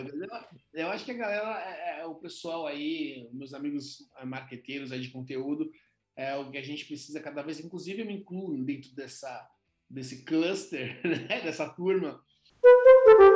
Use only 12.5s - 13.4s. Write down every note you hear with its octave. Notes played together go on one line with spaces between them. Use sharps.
B4
C5
A4
G4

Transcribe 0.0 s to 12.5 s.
eu, eu, acho que a galera, é, é, o pessoal aí, meus amigos marqueteiros aí de conteúdo, é o que a gente precisa cada vez, inclusive eu me incluo dentro dessa, desse cluster, né, dessa turma,